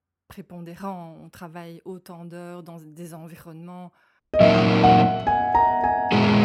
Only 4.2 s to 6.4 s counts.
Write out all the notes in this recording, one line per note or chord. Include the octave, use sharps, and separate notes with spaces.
D#5
A#2 F#3 A#3 D#4 A#4 E5
F#5
G#5
A#5
G#5
A#2 G#3 B3 E4 G#4